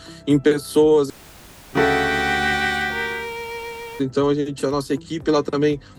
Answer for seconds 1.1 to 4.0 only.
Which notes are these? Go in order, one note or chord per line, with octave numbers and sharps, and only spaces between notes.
D2 C#3 A3 F#4 G4 F#5 G5
A#4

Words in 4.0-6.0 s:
Então a gente, a nossa equipe lá também